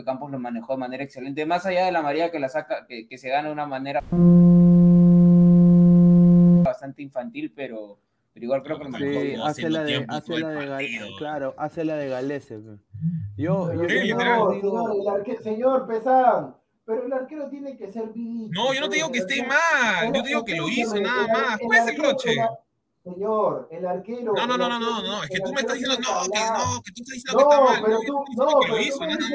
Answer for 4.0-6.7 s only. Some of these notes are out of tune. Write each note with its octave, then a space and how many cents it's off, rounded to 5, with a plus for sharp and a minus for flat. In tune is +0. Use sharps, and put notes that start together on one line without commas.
F3 +0